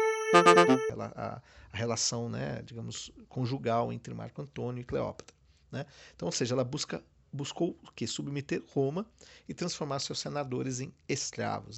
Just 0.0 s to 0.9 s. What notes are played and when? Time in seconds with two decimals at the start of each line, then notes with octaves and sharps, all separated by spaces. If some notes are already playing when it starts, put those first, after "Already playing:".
Already playing: A4
0.34 F3
0.46 F3
0.57 F3
0.68 C3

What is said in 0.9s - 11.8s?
a, a relação, né? digamos, conjugal entre Marco Antônio e Cleópatra. Né? Então, ou seja, ela busca buscou que submeter Roma e transformar seus senadores em escravos.